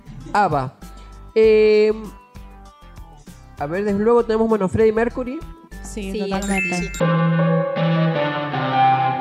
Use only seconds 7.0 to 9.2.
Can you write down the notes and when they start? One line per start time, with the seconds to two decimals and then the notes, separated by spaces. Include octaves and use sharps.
7.01 E3 C5
7.39 C#5
7.77 E3 D5
7.96 D#5
8.15 D3 D5
8.35 D5
8.53 C3 F#5
8.73 G5
8.93 G#5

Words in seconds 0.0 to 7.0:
ABBA. Eh, a ver, desde luego tenemos, bueno, Freddie Mercury. Sí, Sí, totalmente.